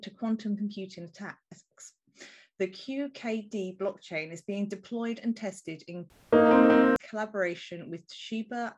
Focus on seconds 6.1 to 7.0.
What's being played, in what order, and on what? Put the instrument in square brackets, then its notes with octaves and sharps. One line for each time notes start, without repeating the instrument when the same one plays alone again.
[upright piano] A#3 [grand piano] D#4
[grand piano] C4
C4